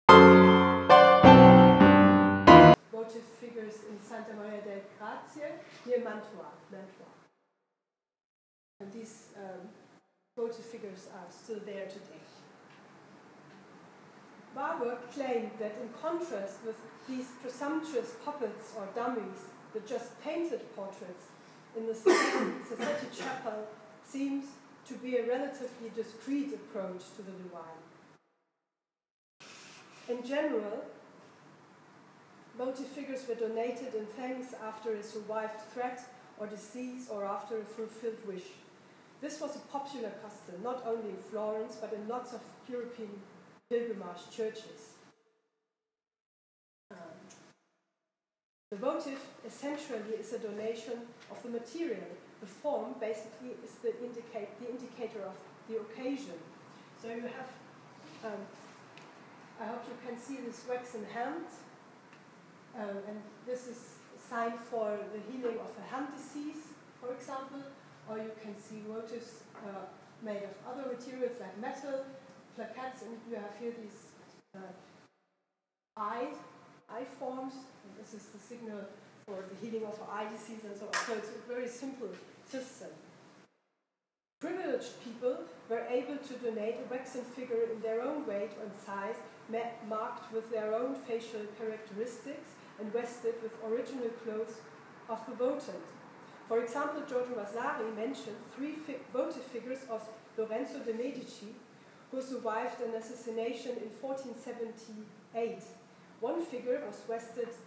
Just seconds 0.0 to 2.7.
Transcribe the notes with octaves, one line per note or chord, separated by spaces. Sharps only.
F#2 A4 C5 C6 D#6 F6
C5 D5 F#5 C6
B1 C4 G5 A5
G2
D#2 E3 D#4 F4 B5 C6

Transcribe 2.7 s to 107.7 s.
votive figures in Santa Maria del Grazie near Mantua. Mantua. And these um, votive figures are still there today. Warburg claimed that in contrast with these presumptuous puppets or dummies, the just painted portraits in the Sassetti Chapel seems to be a relatively discreet approach to the divine. In general, votive figures were donated in thanks after a survived threat or disease or after a fulfilled wish. This was a popular custom, not only in Florence, but in lots of European pilgrimage churches. Um, the votive essentially is a donation of the material. The form basically is the, indicate, the indicator of the occasion. So you have, um, I hope you can see this waxen hand, um, and this is a sign for the healing of a hand disease, for example, or you can see votives uh, made of other materials like metal, plaquettes, and you have here these uh, eye, eye forms. This is the signal for the healing of eye disease and so on. So it's a very simple system. Privileged people were able to donate a waxen figure in their own weight and size, marked with their own facial characteristics and vested with original clothes of the votant. For example, Giorgio Vasari mentioned three fi votive figures of Lorenzo de' Medici, who survived an assassination in 1478. One figure was vested